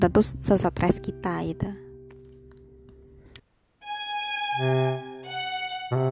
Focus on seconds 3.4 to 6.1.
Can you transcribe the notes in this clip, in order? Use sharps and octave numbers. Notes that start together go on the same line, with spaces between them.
G#5
C3
F#5
B2
C3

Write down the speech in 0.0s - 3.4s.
tentu sesetres kita gitu.